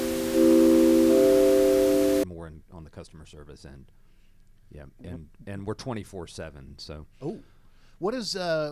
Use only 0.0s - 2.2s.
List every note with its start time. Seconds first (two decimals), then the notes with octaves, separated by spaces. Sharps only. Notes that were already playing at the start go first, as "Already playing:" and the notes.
Already playing: B3 E4 G4 C5
0.32 B3 E4 G4 C5
1.09 D4 G4 C5 E5
1.85 D4 G4 C5 E5